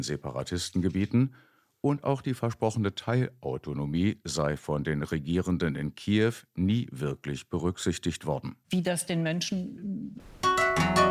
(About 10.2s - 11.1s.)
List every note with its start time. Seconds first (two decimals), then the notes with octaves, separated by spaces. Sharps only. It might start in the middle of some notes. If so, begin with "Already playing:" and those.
10.43 F#4
10.57 E5 F#5
10.76 E2 F#3
10.96 F#4 D5 D#5